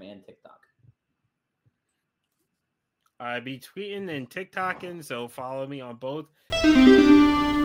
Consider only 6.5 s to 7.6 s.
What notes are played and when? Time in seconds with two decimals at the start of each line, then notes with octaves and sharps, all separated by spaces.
6.52 E5
6.64 D#4
6.75 C4
6.87 G4
6.98 D4